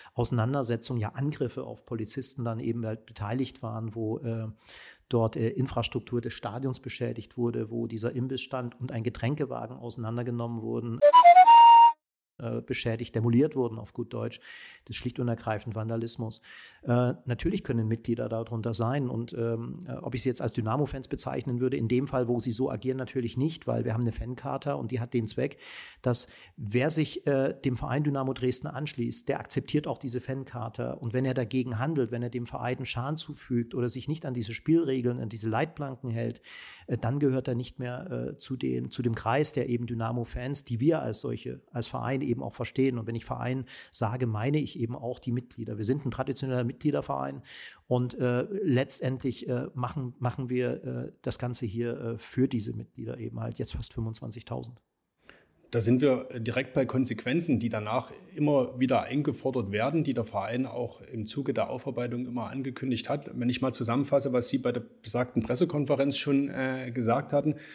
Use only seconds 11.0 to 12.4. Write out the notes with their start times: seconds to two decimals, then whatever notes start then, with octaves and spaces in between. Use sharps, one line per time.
11.02 D5
11.13 B5
11.24 F5
11.35 F#5
11.46 A#5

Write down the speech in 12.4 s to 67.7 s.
äh, beschädigt, demoliert wurden auf gut Deutsch. Das ist schlicht und ergreifend Vandalismus. Äh, natürlich können Mitglieder darunter sein und ähm, äh, ob ich sie jetzt als Dynamo-Fans bezeichnen würde, in dem Fall, wo sie so agieren, natürlich nicht, weil wir haben eine Fankarte und die hat den Zweck, dass wer sich äh, dem Verein Dynamo Dresden anschließt, der akzeptiert auch diese Fankarte und wenn er dagegen handelt, wenn er dem Verein Schaden zufügt oder sich nicht an diese Spielregeln, an diese Leitplanken hält, äh, dann gehört er nicht mehr äh, zu, dem, zu dem Kreis der eben Dynamo-Fans, die wir als solche, als Verein eben auch verstehen. Und wenn ich Verein sage, meine ich eben auch die Mitglieder. Wir sind ein traditioneller Mitgliederverein und äh, letztendlich äh, machen, machen wir äh, das Ganze hier äh, für diese Mitglieder eben halt jetzt fast 25.000. Da sind wir direkt bei Konsequenzen, die danach immer wieder eingefordert werden, die der Verein auch im Zuge der Aufarbeitung immer angekündigt hat. Wenn ich mal zusammenfasse, was Sie bei der besagten Pressekonferenz schon äh, gesagt hatten.